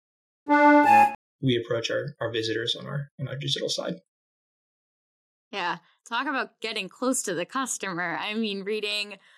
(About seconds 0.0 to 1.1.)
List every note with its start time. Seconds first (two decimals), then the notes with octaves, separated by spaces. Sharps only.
0.49 D4
0.85 A2 G#5 A5